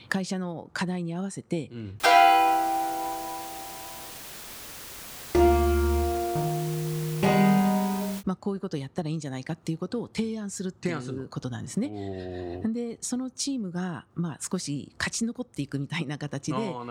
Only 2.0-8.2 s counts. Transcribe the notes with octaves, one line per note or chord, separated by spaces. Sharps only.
E4 G4 B4 F5
D2 A#3 F4
D#3
G3 G#3 B3 D#4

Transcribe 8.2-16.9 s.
まあ、こういうことをやったらいいんじゃないかっていうことを提案するっていうことなんですね。でそのチームが、まあ、少し勝ち残っていくみたいな形で